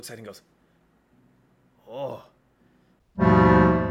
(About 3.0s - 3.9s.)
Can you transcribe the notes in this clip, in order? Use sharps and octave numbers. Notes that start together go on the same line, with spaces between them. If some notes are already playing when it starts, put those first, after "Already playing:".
D#2 G#2 B2 F3 G3 A3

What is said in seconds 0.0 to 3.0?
looks at it and goes, "Oh."